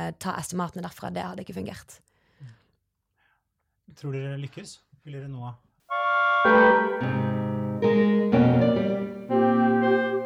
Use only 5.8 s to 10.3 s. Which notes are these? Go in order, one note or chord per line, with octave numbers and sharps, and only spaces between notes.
D5 F5 C#6
G3 A3 G4 A#4 B4 G5 B5
G#2 C3
G#3 A#4
F2 B2 A#3 C#4 G5
D5
G3
A#2 C4 G4
C5